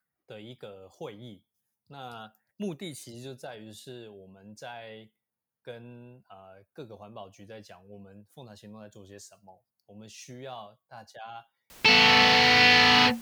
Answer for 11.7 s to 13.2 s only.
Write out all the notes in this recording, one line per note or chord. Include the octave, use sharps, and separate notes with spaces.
B3 A4